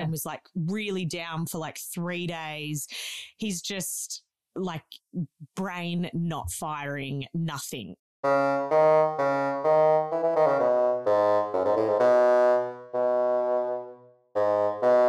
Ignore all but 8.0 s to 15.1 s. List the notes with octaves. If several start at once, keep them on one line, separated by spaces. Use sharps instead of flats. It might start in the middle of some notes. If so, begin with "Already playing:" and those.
C#3
D#3
C#3
D#3
E3
E3
D#3
C#3
B2
G#2
F#2
G#2
A2
G#2
B2
B2
G#2
B2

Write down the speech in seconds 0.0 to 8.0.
and was like really down for like three days. He's just like brain not firing, nothing.